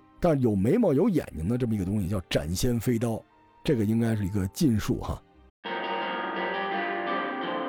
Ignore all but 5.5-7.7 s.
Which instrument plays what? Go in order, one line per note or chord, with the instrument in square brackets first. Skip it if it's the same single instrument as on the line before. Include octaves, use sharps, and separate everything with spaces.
[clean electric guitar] G2 F3 A#4
A#4
G2 F3
G2 G3 A#4
G4
G2 G3 F4
F2 D3 F3 G4
F2 D3 F3 C5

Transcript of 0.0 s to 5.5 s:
但是有眉毛有眼睛的这么一个东西叫斩仙飞刀，这个应该是一个禁术哈。